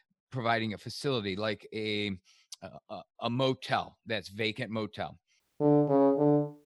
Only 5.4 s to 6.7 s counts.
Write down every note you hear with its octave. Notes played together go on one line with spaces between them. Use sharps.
D3
C#3
D3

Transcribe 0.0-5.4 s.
providing a facility like a, a a- a motel that's vacant motel